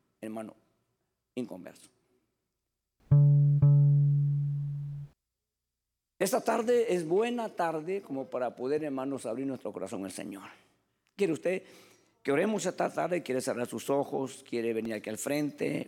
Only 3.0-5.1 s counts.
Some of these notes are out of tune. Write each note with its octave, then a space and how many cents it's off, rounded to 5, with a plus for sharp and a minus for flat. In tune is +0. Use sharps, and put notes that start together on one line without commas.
D3 -35
D3 -45